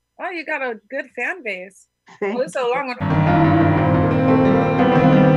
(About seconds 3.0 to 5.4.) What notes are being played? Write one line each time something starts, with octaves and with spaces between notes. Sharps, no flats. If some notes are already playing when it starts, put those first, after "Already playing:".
Already playing: G#1 G2
D#3
G2 F4
E4
G2 F4
E4
D#3
A#2 C4
A#2
A#3
C4
A3 C4
G3
A#3
C4
G3 B3
D#3 C4
B3
G3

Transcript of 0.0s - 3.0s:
Oh, you got a good fan base. so long.